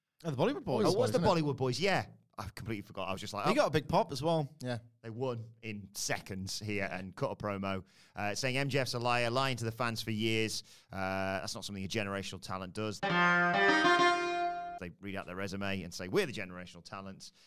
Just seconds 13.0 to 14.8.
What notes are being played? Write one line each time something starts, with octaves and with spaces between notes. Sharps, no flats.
G3
F3
G3
D#4
F4
F4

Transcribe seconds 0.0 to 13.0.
Oh, the Bollywood boys. Oh, it was the isn't it? Bollywood boys? Yeah. I completely forgot. I was just like, He oh, got a big pop as well. Yeah. They won in seconds here and cut a promo uh, saying MJF's a liar, lying to the fans for years. Uh, that's not something a generational talent does.